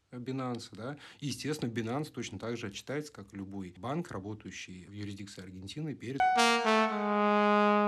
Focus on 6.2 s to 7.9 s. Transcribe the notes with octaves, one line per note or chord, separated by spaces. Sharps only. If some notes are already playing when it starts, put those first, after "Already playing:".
Already playing: F#5
A#3
A3
G#3